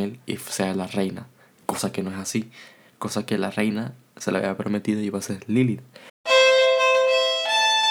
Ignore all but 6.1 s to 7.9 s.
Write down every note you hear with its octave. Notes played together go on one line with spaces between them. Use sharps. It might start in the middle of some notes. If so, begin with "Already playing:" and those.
C5 E5
C5
E5
A5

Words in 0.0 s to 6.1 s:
él y sea la reina cosa que no es así, cosa que la reina se le había prometido y iba a ser Lilith,